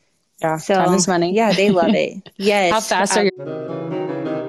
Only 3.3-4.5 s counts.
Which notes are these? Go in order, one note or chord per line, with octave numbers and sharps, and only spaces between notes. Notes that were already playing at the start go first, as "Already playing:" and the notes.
Already playing: F#4
C#3
C3 D#3
C#3 E3
D#3 F#3
C#3 E3
C3 D#3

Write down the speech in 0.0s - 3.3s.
Yeah, so, time is money. Yeah, they love it. Yes. How fast absolutely.